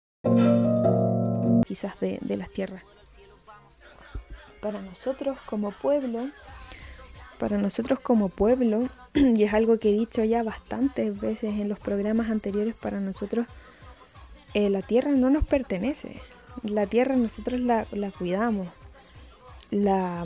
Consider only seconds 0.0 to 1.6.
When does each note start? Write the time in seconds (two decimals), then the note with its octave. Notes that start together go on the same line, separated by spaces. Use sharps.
0.24 A#2 F#3 A#3 C5
0.45 D5
0.64 D#5
0.84 A#2 F#3 A#3 E5
1.42 A#2 F#3 A#3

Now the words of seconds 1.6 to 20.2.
quizás de, las tierras. Para nosotros como pueblo, para nosotros como pueblo, y es algo que he dicho ya bastantes veces en los programas anteriores, para nosotros eh, la tierra no nos pertenece. La tierra nosotros la, cuidamos, la